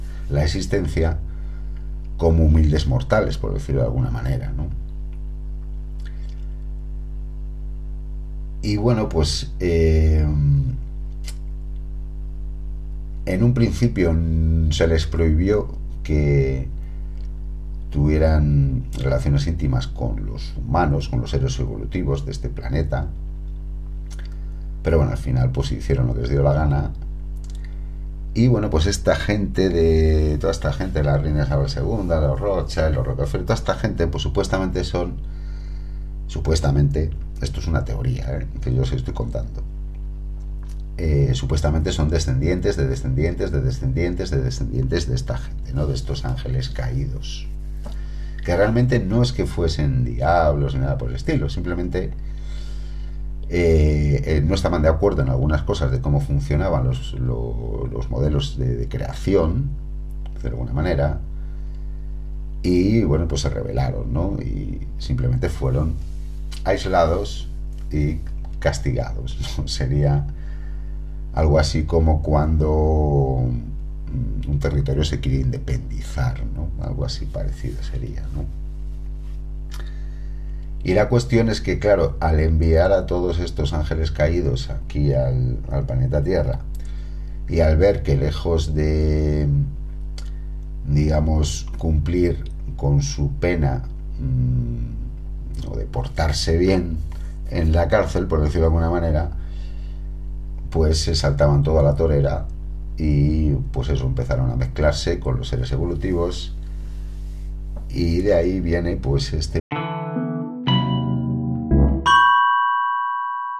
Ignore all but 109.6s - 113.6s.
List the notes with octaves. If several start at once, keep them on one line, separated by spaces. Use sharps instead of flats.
D3 E3
B3
D#2 C3 F#3 B5
C#2 G3 E4
B5 C#6 G6 F#7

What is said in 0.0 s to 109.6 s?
la existencia como humildes mortales, por decirlo de alguna manera, ¿no? Y bueno, pues eh, en un principio se les prohibió que tuvieran relaciones íntimas con los humanos, con los seres evolutivos de este planeta. Pero bueno, al final pues hicieron lo que les dio la gana. Y bueno, pues esta gente de... Toda esta gente, la reina Isabel II, los Rothschild, los Rockefeller, toda esta gente pues supuestamente son... Supuestamente esto es una teoría ¿eh? que yo os estoy contando, eh, supuestamente son descendientes de descendientes de descendientes de descendientes de esta gente, ¿no? de estos ángeles caídos. Que realmente no es que fuesen diablos ni nada por el estilo, simplemente eh, eh no estaban de acuerdo en algunas cosas de cómo funcionaban los, los, los modelos de, de, creación, de alguna manera, y bueno, pues se rebelaron, ¿no? Y simplemente fueron aislados y castigados. Sería algo así como cuando un territorio se quiere independizar, ¿no? Algo así parecido sería, ¿no? Y la cuestión es que, claro, al enviar a todos estos ángeles caídos aquí al, planeta Tierra y al ver que lejos de, digamos, cumplir con su pena mmm, o de portarse bien en la cárcel, por decirlo de alguna manera, pues se saltaban toda la torera y pues eso, empezaron a mezclarse con los seres evolutivos y de ahí viene pues este